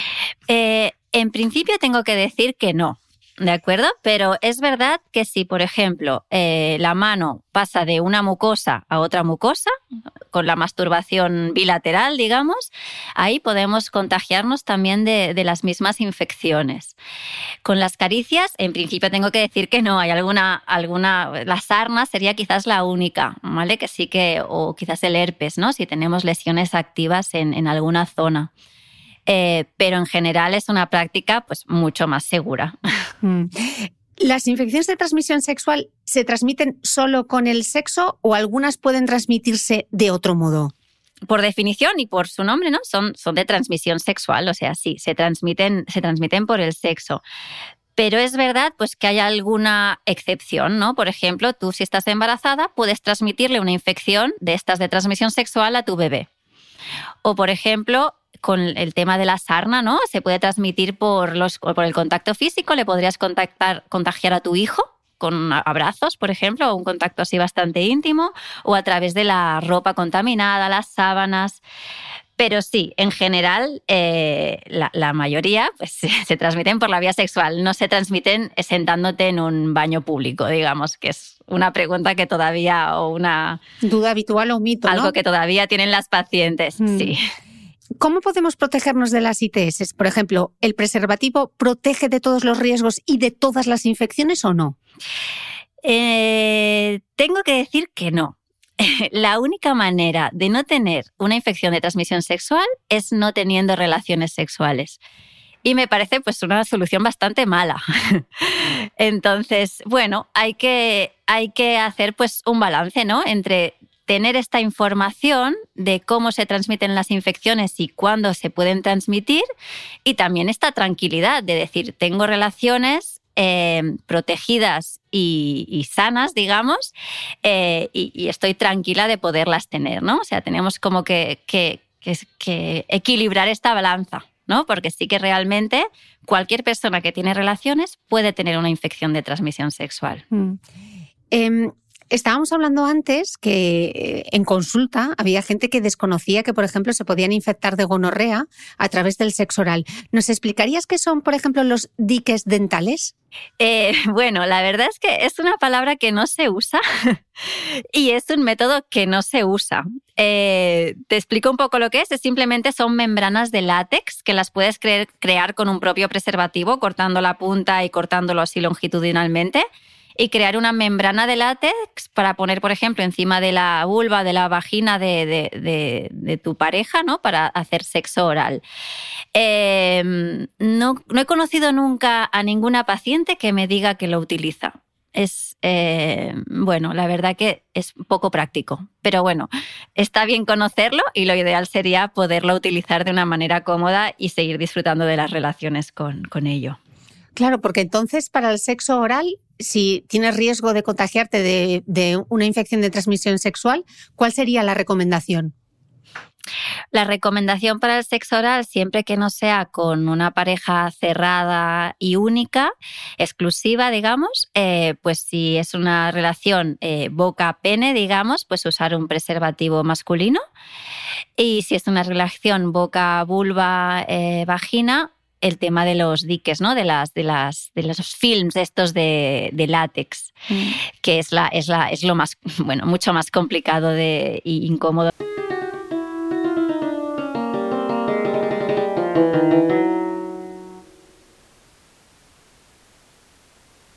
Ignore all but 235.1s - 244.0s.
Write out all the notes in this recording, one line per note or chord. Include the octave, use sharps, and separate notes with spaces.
G#4
G4
F#4
G4
F#4
E4
F#4
F4
E4
D#4
D4
C#4
A#3
G3
C4
A#3
G#3
G3
G#3
G3
G#3
G3
G#3
G3
F3
E3
D#3
E3
F#3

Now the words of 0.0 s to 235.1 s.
Eh, en principio tengo que decir que no. ¿De acuerdo? Pero es verdad que si, por ejemplo, eh, la mano pasa de una mucosa a otra mucosa, con la masturbación bilateral, digamos, ahí podemos contagiarnos también de, las mismas infecciones. Con las caricias, en principio tengo que decir que no, hay alguna, alguna, las armas sería quizás la única, ¿vale? Que sí que, o quizás el herpes, ¿no? Si tenemos lesiones activas en, en alguna zona. Eh, pero en general es una práctica pues, mucho más segura. Mm. ¿Las infecciones de transmisión sexual se transmiten solo con el sexo o algunas pueden transmitirse de otro modo? por definición y por su nombre, ¿no? Son, son de transmisión sexual, o sea, sí, se transmiten, se transmiten por el sexo. Pero es verdad pues, que hay alguna excepción, ¿no? Por ejemplo, tú si estás embarazada puedes transmitirle una infección de estas de transmisión sexual a tu bebé. O, por ejemplo, con el tema de la sarna, ¿no? Se puede transmitir por, los, por el contacto físico, le podrías contactar, contagiar a tu hijo con abrazos, por ejemplo, o un contacto así bastante íntimo, o a través de la ropa contaminada, las sábanas. Pero sí, en general, eh, la, mayoría pues, se transmiten por la vía sexual, no se transmiten sentándote en un baño público, digamos, que es una pregunta que todavía, o una... Duda habitual o mito. Algo que todavía tienen las pacientes, mm. sí. ¿Cómo podemos protegernos de las ITS? Por ejemplo, ¿el preservativo protege de todos los riesgos y de todas las infecciones o no? Eh, tengo que decir que no. La única manera de no tener una infección de transmisión sexual es no teniendo relaciones sexuales. Y me parece pues una solución bastante mala. Entonces, bueno, hay que, hay que hacer pues un balance, ¿no? Entre tener esta información de cómo se transmiten las infecciones y cuándo se pueden transmitir y también esta tranquilidad de decir, tengo relaciones eh, protegidas y, sanas, digamos, eh, y, estoy tranquila de poderlas tener, ¿no? O sea, tenemos como que, que, equilibrar esta balanza. ¿no? Porque sí que realmente cualquier persona que tiene relaciones puede tener una infección de transmisión sexual. Mm. Em, Estábamos hablando antes que eh, en consulta había gente que desconocía que, por ejemplo, se podían infectar de gonorrea a través del sexo oral. ¿Nos explicarías qué son, por ejemplo, los diques dentales? Eh, bueno, la verdad es que es una palabra que no se usa y es un método que no se usa. Eh, te explico un poco lo que es. Es simplemente son membranas de látex que las puedes crear con un propio preservativo, cortando la punta y cortándolo así longitudinalmente y crear una membrana de látex para poner, por ejemplo, encima de la vulva, de la vagina de, tu pareja, ¿no? Para hacer sexo oral. Em, no, no, he conocido nunca a ninguna paciente que me diga que lo utiliza. Es, eh, bueno, la verdad que es poco práctico, pero bueno, está bien conocerlo y lo ideal sería poderlo utilizar de una manera cómoda y seguir disfrutando de las relaciones con, con ello. Claro, porque entonces para el sexo oral, si tienes riesgo de contagiarte de, una infección de transmisión sexual, ¿cuál sería la recomendación? La recomendación para el sexo oral, siempre que no sea con una pareja cerrada y única, exclusiva, digamos, eh, pues si es una relación eh, boca-pene, digamos, pues usar un preservativo masculino. Y si es una relación boca-vulva-vagina, el tema de los diques, ¿no? De las, de las, de los films estos de, látex, mm. que es la, es la, es lo más, bueno, mucho más complicado de, e incómodo